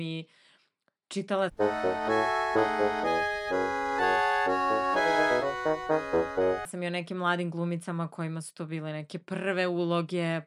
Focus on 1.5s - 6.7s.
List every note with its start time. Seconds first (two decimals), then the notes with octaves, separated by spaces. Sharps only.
1.59 G#2 A3 D#4 A4 D#5 F#5
1.83 F#2
2.07 A2 F#4 A4 E5 G#5
2.55 A2 A3 D#4 G#4 D#5 F#5
2.79 G#2
3.03 E2 G#4 D#5 G#5
3.50 F#2 C#4 G#4 B4
3.98 F#2 G#4 C#5 F#5 A5
4.46 F#2 C#4 F#4 C#5
4.70 A2
4.93 F#3 D#4 G#4 B4 E5 G#5
5.05 E3
5.17 D#3
5.30 B2
5.41 C#3 F#4 B4 F#5
5.65 D#3
5.89 D#3 C#4 G#4 B4 D#5
6.13 E2
6.37 F#2 G#4 D#5 F#5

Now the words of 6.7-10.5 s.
sam i o nekim mladim glumicama kojima su to bile neke prve uloge,